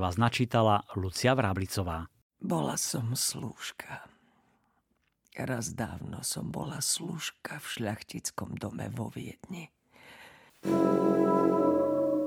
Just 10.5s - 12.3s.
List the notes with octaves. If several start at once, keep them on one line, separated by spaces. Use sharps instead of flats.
F#1 G3 E4
D#4 C#5